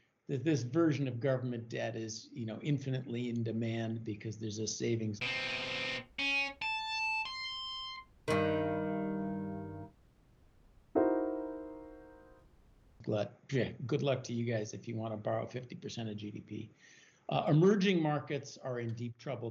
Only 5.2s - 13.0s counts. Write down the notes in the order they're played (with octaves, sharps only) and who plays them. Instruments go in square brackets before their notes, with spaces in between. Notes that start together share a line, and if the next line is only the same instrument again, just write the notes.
[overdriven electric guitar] B2 C4
C#4
A5
C6
[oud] G2 D#3
[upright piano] D#4 E4 F#4 A#4 C5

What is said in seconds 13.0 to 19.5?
glut. Good luck to you guys if you want to borrow 50% of GDP. Uh, emerging markets are in deep trouble.